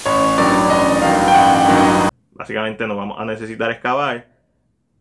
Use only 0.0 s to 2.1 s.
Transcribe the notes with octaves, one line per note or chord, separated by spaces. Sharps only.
A1 C#5
G2 D#3 F#3 D5
A1 D#5
G2 D#3 F#3 F5
G5
A1 F#5
G5
G2 D#3 F#3
D#5